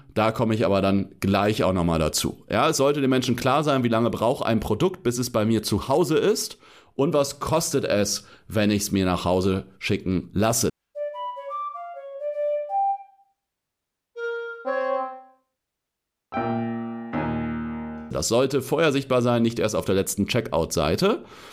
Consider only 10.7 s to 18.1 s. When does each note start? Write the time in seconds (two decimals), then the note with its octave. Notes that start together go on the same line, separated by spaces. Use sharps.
10.95 D5
11.13 B5
11.36 C#5
11.49 D6
11.74 F5
11.95 C#5
12.19 D5
12.32 D5
12.69 G5
14.15 A#4
14.65 C4 C#5
16.32 A#2 E5 G5 E6
17.13 D#2 A#2 G#5